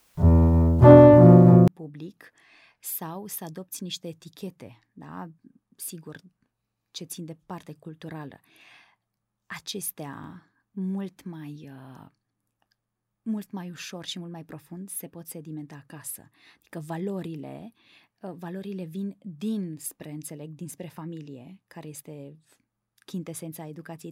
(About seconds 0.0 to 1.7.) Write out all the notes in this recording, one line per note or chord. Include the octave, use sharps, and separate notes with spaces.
E2
B2 D4
B2 F3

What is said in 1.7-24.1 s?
public sau să adopți niște etichete, da? sigur, ce țin de parte culturală acestea mult mai uh, mult mai ușor și mult mai profund se pot sedimenta acasă. Adică valorile, uh, valorile vin dinspre, înțeleg, dinspre familie, care este chintesența educației